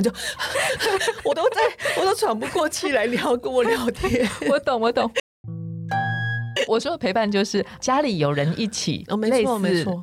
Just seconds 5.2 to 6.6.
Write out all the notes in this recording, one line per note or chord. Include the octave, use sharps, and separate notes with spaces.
A2 E3
A#2 G5 G#6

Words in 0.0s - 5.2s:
就我都在，我都喘不过气来聊跟我聊天。我懂，我懂。